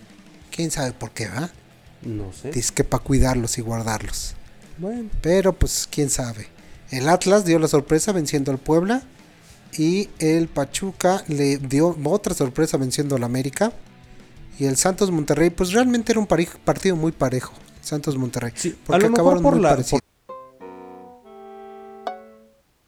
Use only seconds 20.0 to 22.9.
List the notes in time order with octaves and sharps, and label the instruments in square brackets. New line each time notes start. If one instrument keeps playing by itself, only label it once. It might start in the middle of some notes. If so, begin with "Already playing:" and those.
[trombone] C3 [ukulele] C5
[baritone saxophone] F#2 [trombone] B3 [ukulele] A#4
[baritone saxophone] A3 [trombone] G4
[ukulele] C#5 [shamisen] F#5